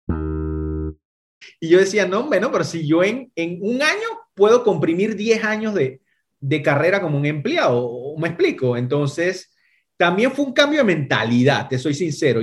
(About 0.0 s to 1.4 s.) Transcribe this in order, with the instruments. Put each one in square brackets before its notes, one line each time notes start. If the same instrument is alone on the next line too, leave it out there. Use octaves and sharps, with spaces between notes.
[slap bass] D#2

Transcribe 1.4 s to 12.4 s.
Y yo decía, no, bueno, pero si yo en, en un año puedo comprimir 10 años de, de carrera como un empleado, me explico. Entonces, también fue un cambio de mentalidad, te soy sincero.